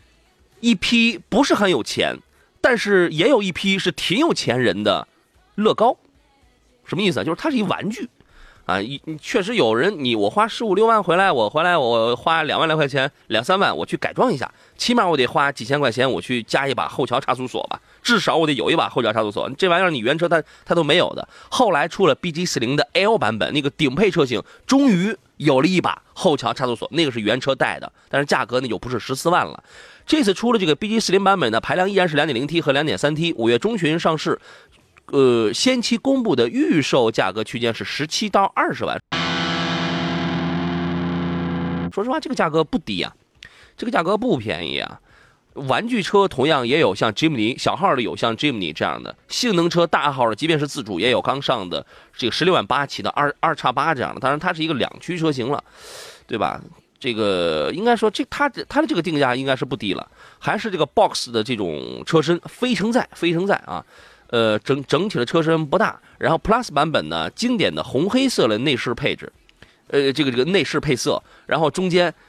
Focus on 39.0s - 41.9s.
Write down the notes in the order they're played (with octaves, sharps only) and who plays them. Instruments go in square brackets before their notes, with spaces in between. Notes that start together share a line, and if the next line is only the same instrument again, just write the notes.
[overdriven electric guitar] F2 E3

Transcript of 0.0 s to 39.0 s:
一批不是很有钱，但是也有一批是挺有钱人的乐高，什么意思啊？就是它是一玩具。啊，一确实有人，你我花十五六万回来，我回来我花两万来块钱，两三万我去改装一下，起码我得花几千块钱，我去加一把后桥差速锁吧，至少我得有一把后桥差速锁。这玩意儿你原车它它都没有的。后来出了 BG 四零的 L 版本，那个顶配车型终于有了一把后桥差速锁，那个是原车带的，但是价格呢就不是十四万了。这次出了这个 BG 四零版本呢，排量依然是两点零 T 和两点三 T，五月中旬上市。呃，先期公布的预售价格区间是十七到二十万。